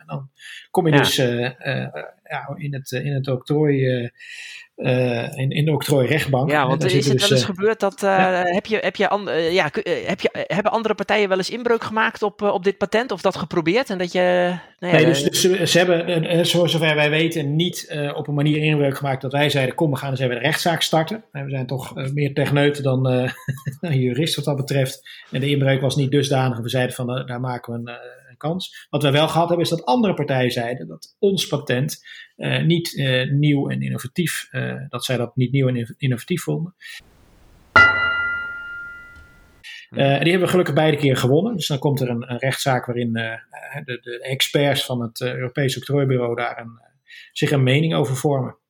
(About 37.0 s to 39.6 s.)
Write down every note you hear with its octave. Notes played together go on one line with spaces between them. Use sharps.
F6 B6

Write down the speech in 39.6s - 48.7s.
en die hebben we gelukkig beide keer gewonnen. Dus dan komt er een, een rechtszaak waarin de, de, experts van het Europese octrooibureau daar een, zich een mening over vormen.